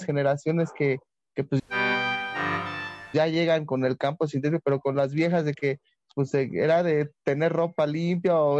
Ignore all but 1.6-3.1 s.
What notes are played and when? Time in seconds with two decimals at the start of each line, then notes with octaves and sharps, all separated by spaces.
1.71 B2 G3 B3 G5
2.34 G2 D3 F3 A#5
2.65 A5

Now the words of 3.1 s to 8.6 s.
ya llegan con el campo sintético, pero con las viejas de que pues era de tener ropa limpia o